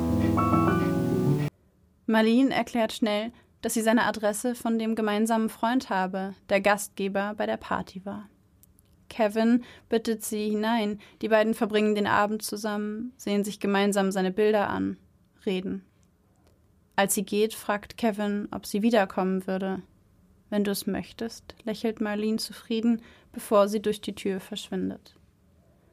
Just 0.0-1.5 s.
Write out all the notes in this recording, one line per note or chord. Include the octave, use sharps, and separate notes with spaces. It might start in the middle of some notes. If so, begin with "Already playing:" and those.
Already playing: E2
G#2
E3
E3 C#6 E6
E3 C#6 E6
F#3 D6 F#6
C#4
B2
F#3
D3